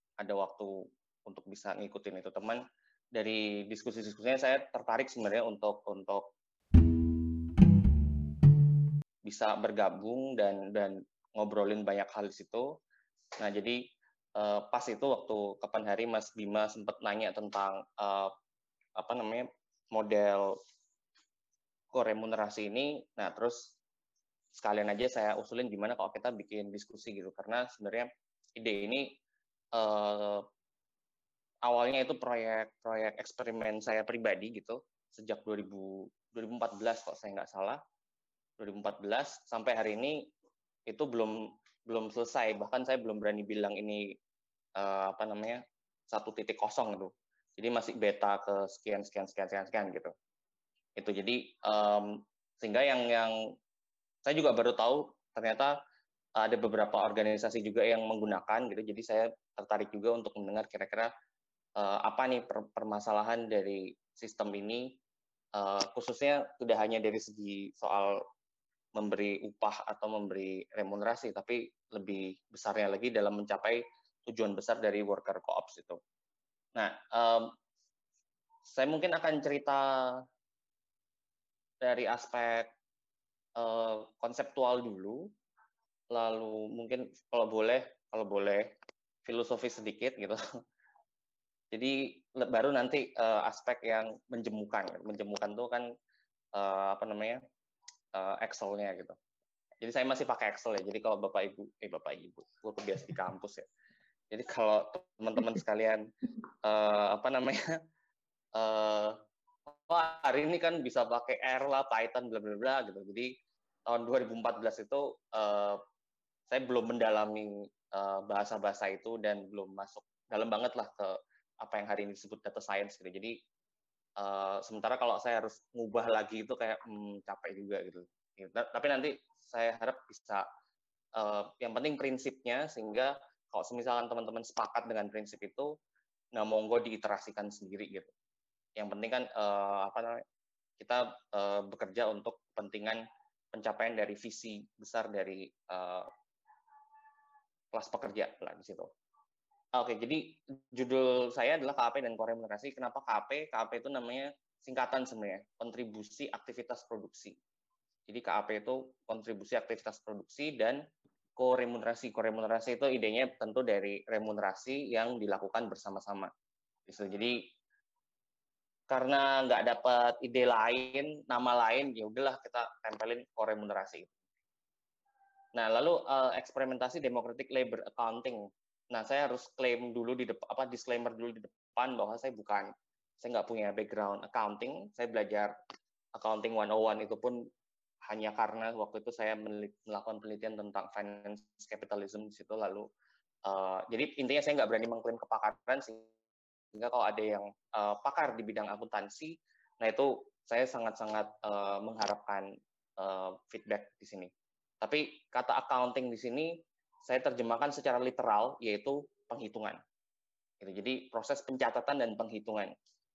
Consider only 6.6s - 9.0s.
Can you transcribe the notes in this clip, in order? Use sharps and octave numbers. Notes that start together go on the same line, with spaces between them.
E2 E4
G2 E3
D2
D3